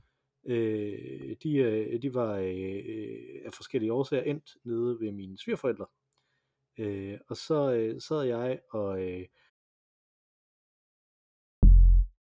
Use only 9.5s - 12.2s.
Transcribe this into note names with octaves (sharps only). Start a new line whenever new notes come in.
F1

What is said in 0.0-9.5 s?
Øh, de, øh, de var øh, af forskellige årsager endt nede ved mine svigerforældre. Øh, og så øh, sad jeg og øh,